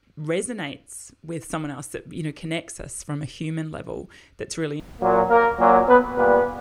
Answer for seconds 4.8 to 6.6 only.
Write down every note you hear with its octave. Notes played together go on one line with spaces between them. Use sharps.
A#2 F#3 A#3
A#3 A#4
A#2 F#3 A#3
B3 B4
A#2 G3 A#3 B3 B4